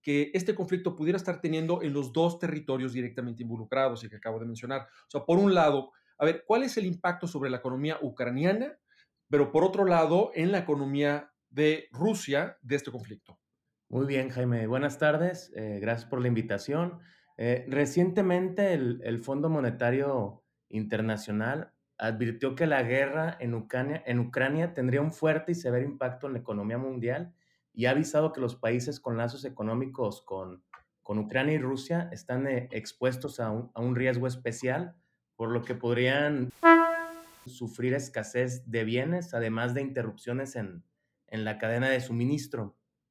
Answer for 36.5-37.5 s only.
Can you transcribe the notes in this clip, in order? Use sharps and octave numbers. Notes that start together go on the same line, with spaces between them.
E4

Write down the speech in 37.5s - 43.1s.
sufrir escasez de bienes, además de interrupciones en, la cadena de suministro.